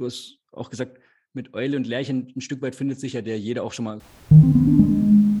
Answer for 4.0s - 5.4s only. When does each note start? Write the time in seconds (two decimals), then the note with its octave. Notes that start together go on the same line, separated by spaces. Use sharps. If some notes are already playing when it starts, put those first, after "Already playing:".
4.31 D#3
4.43 C4
4.55 B3
4.67 D4
4.79 G#3